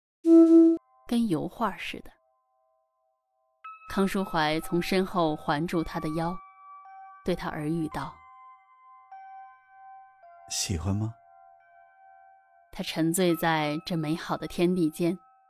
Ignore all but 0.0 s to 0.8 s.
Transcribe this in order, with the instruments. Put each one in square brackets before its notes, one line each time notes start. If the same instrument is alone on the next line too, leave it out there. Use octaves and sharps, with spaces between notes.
[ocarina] E4
E4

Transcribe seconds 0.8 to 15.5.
跟油画似的。康淑怀从身后环住他的腰，对他耳语道：“喜欢吗？”他沉醉在这美好的天地间，